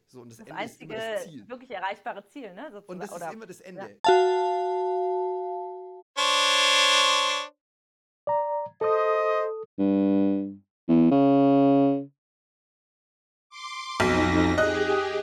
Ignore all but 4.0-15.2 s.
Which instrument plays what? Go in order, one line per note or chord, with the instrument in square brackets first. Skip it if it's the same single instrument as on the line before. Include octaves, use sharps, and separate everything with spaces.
[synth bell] F#4 F5 A5
[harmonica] D4 C5 C#5
[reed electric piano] D5 A#5
[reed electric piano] A4 D#6 [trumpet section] C5 D#5
[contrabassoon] G2
E2
C#3
[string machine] C6 D6
[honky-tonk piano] B1 [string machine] F2 D#4 A#6
[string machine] G4 G#4 [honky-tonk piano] D#5 F#6